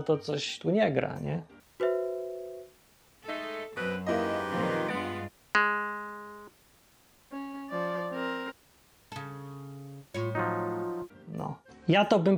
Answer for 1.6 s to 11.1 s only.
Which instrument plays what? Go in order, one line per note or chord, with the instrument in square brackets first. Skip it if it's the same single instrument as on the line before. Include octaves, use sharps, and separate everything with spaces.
[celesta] F#4 B4 C5 E5
[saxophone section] G#3 A3 D#4 [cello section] A4
[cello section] F#2 [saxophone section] B2 C4 B4
[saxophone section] G#2 G4 B4 [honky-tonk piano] A#3 E4 D#5
[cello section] A#2 D#3 F4 [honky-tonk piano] F3 C4
[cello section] G2 G#3 F4 [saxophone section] B3 [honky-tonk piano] A6 D7
[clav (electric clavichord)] G#3
[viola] C#4
F3 D5
C4 A#4
[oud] C#3 A4
[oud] A2 C#5 [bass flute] F4
[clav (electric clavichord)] F3 F#3 D#4 [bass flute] F4